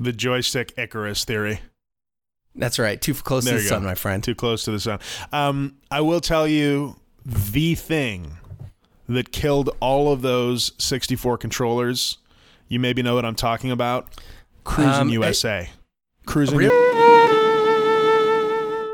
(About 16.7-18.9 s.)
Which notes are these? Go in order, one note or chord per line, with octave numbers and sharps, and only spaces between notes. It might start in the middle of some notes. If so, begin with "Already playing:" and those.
Already playing: B4
A#4
A4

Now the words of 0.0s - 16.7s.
The joystick Icarus theory. That's right. Too close There to the sun, go. my friend. Too close to the sun. Um, I will tell you the thing that killed all of those 64 controllers. You maybe know what I'm talking about. Cruis'n Um, USA. Cruis'n Really?